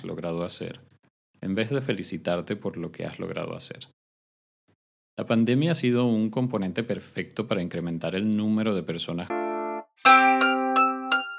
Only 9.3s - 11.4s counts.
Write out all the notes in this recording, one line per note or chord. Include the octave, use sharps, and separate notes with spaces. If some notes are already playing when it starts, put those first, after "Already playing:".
Already playing: A3 D4 F4
C4 G4 E6
F6
E6
F6